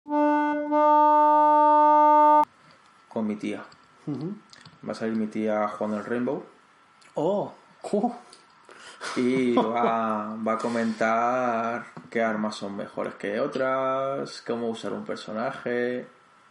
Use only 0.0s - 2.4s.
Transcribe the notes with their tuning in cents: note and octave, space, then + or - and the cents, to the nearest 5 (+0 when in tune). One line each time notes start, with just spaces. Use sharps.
D4 +20
D4 +40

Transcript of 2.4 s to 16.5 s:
con mi tía. Va a salir mi tía jugando el Rainbow Oh, uh, y va, va a comentar qué armas son mejores que otras, cómo usar un personaje